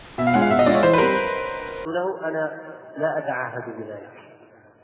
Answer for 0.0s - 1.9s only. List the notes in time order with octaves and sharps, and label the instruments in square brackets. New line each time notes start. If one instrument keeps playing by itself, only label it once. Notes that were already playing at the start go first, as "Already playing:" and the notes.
[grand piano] B2 [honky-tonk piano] E5
[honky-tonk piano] F5
[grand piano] G#3 C#4 F4 [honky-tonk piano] F#5
[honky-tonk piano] F5
[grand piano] B2 [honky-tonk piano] E5
[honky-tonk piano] D#5
[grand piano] G#3 C#4 F4 [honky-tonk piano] D5
[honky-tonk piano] C#5
[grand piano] E3 [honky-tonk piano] C5
[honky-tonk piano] B4
[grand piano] G3 C4 [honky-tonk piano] A#4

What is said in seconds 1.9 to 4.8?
له أنا لا أتعاهد بذلك.